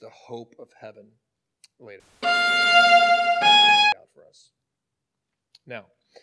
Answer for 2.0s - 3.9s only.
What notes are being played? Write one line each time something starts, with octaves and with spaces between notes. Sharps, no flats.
F5
G#5